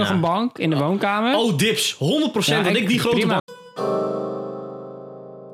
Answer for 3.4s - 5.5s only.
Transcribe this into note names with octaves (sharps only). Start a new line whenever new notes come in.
B4
C3 D#3 F#3 G#3 A3 G4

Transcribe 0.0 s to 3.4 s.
nog een bank in de woonkamer. Oh, dips. 100% Ja, dat ik- ik die grote prima.